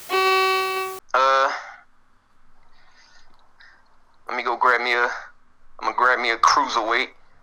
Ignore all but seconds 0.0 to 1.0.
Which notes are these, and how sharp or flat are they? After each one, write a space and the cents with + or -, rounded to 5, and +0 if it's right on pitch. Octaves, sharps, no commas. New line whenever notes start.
F#4 +40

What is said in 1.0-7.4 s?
Uh, let me go grab me a. I'm gonna grab me a cruiserweight.